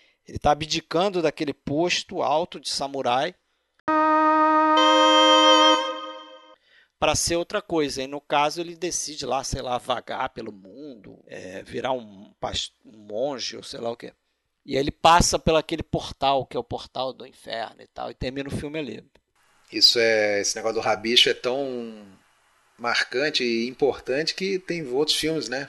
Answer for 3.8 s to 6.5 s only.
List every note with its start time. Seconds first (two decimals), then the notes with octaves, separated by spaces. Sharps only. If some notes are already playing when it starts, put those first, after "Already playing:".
3.88 D#4
4.77 C5